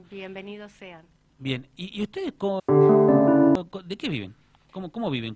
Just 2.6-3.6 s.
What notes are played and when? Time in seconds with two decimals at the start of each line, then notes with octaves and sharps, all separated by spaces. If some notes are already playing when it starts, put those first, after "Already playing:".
2.68 D3 G4
2.89 A3
3.08 C#3 D5
3.28 E4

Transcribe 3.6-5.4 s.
de qué viven? ¿Cómo, ¿Cómo viven?